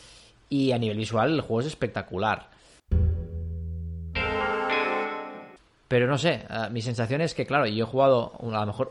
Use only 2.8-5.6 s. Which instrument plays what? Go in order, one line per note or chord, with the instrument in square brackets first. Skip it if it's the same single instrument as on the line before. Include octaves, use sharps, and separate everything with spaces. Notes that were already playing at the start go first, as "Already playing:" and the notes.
[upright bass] E2
[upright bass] D3 [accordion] G#3 C4 A4 [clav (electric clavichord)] A#4 C5 F5
[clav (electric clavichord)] A#3
D4 F#4 G#5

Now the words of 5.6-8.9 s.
Pero no sé, uh, mi sensación es que, claro, yo he jugado a lo mejor